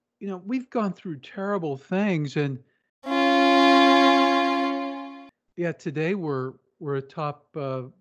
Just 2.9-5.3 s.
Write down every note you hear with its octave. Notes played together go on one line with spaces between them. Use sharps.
C#4 F4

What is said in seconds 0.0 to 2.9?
you know, we've gone through terrible things, and